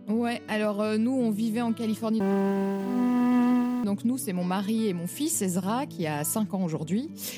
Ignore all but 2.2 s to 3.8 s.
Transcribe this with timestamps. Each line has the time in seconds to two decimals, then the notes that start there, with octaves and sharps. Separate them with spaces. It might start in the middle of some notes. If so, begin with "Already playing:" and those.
Already playing: G3
2.85 B3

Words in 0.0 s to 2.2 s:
Ouais, alors euh, nous, on vivait en Californie.